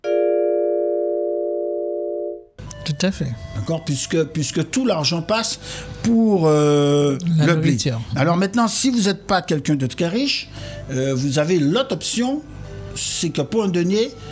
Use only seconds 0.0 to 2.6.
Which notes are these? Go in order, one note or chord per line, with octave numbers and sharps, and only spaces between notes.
F4 G#4 A#4 D5 F5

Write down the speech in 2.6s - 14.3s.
Tout à fait. D'accord puisque, puisque tout l'argent passe pour euh, le blé. Alors maintenant, si vous n'êtes pas quelqu'un de très riche, euh, vous avez l'autre option, c'est que pour un denier,